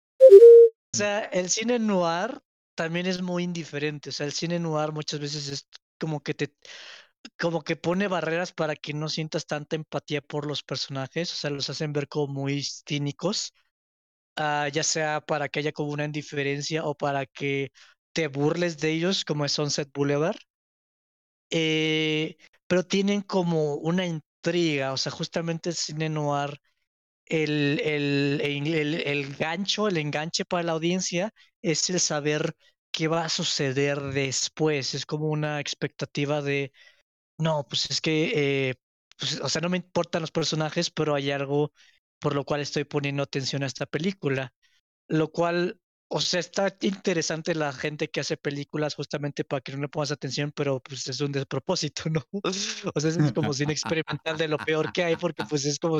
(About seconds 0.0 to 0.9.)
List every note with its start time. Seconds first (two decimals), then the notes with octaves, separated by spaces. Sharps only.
0.21 C5
0.30 G4
0.40 A#4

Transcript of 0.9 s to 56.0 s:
sea, el cine noir también es muy indiferente. O sea, el cine noir muchas veces es como que te, como que pone barreras para que no sientas tanta empatía por los personajes. O sea, los hacen ver como muy cínicos. Ah, ya sea para que haya como una indiferencia o para que te burles de ellos, como es Sunset Boulevard. Eh, pero tienen como una intriga. O sea, justamente el cine el, el, el- el gancho, el enganche para la audiencia es el saber qué va a suceder después. Es como una expectativa de, no, pues es que, eh, pues, o sea, no me importan los personajes, pero hay algo por lo cual estoy poniendo atención a esta película. Lo cual, o sea, está interesante la gente que hace películas justamente para que no le pongas atención, pero pues es un despropósito, ¿no? O sea, es como cine experimental de lo peor que hay, porque pues es como